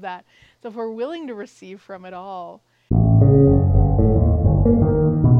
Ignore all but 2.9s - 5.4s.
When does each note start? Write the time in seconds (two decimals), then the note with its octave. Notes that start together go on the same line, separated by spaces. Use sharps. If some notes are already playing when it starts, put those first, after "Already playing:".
2.91 A1
3.21 C#3
3.47 F#1
3.75 G1
3.99 A2
4.16 D#2
4.44 G1
4.65 A#3
4.82 D#3
5.24 B2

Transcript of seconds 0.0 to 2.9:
that. So if we're willing to receive from it all,